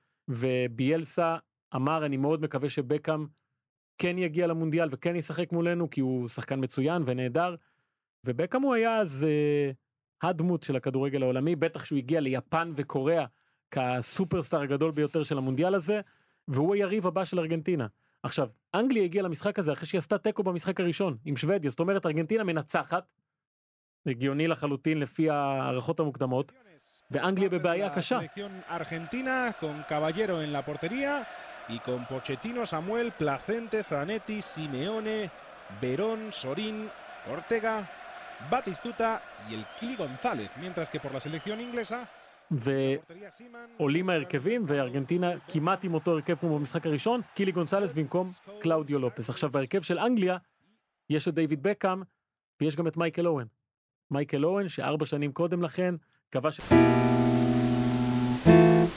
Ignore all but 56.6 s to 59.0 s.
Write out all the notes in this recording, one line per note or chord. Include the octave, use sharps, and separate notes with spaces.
B2 A#3 E4 G4
E3 A3 F4 F#4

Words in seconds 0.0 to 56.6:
וביאלסה אמר אני מאוד מקווה שבקאם כן יגיע למונדיאל וכן ישחק מולנו כי הוא שחקן מצוין ונהדר. ובקאם הוא היה אז אה, הדמות של הכדורגל העולמי בטח שהוא הגיע ליפן וקוריאה כסופרסטאר הגדול ביותר של המונדיאל הזה והוא היריב הבא של ארגנטינה. עכשיו אנגליה הגיעה למשחק הזה אחרי שהיא עשתה תיקו במשחק הראשון עם שוודיה זאת אומרת ארגנטינה מנצחת. הגיוני לחלוטין לפי הערכות המוקדמות. ואנגליה בבעיה קשה. ארגנטינה con Caballero en la portería y con Pochettino, Samuel, Placente, Zanetti, Simeone, Verón, Sorín, Ortega, Batistuta y el Kili González, mientras que por la selección inglesa ועולים ההרכבים וארגנטינה כמעט עם אותו הרכב כמו במשחק הראשון קילי גונסלס במקום קלאודיו לופס עכשיו בהרכב של אנגליה יש את דיוויד בקאם ויש גם את מייקל אואן. מייקל אואן שארבע שנים קודם לכן כבש